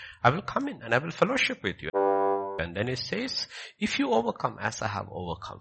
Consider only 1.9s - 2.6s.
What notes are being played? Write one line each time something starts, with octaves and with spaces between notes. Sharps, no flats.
G2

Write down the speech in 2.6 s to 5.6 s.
And then he says, if you overcome as I have overcome.